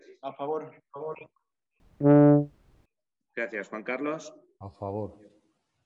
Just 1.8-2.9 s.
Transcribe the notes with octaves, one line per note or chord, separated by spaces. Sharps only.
D3